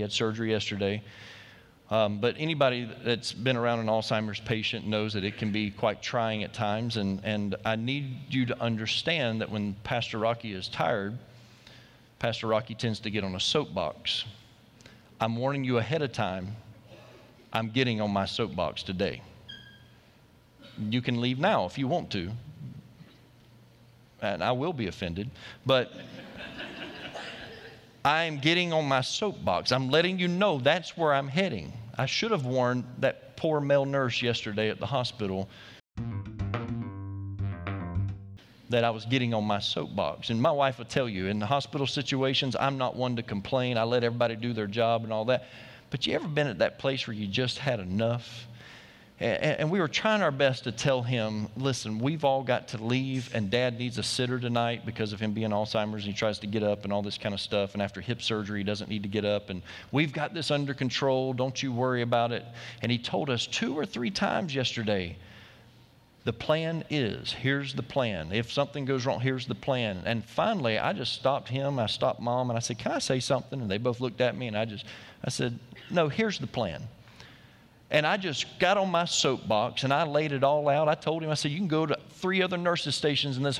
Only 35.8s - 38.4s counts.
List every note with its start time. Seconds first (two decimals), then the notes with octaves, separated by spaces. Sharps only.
35.97 A#2
36.11 G2
36.26 A2
36.39 G2
36.54 A#2
36.68 A#2
36.82 G2
37.39 G2
37.52 F2
37.66 G2
37.80 F2
37.95 G2
38.08 G2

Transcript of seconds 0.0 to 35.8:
He had surgery yesterday. Um, but anybody that's been around an Alzheimer's patient knows that it can be quite trying at times. And, and I need you to understand that when Pastor Rocky is tired, Pastor Rocky tends to get on a soapbox. I'm warning you ahead of time, I'm getting on my soapbox today. You can leave now if you want to, and I will be offended, but I'm getting on my soapbox. I'm letting you know that's where I'm heading. I should have warned that poor male nurse yesterday at the hospital